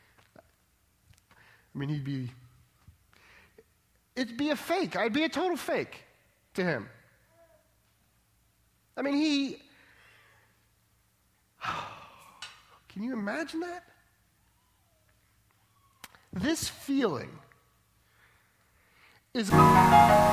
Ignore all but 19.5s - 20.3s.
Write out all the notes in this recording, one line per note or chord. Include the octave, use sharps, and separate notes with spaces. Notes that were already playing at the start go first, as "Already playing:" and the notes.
Already playing: F#2 D#3 A#3
B5 D#6
F#5 A#5
F5 G#5
D#5 F#5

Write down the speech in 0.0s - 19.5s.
I mean, he'd be, it'd be a fake. I'd be a total fake to him. I mean, he. Can you imagine that? This feeling is